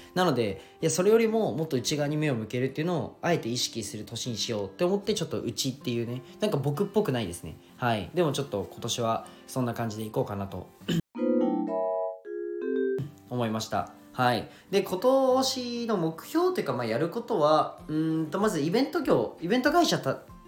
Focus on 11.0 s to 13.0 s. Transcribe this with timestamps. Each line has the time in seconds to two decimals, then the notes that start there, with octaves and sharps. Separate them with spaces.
11.15 A#3 B3 D#4 F4 B4 C5
11.41 F#3 A3 D4 E4 G5
11.67 A#4 C#5 E5 G#5 B5
12.25 F4 G#4
12.61 C4 G4 A4
12.76 G4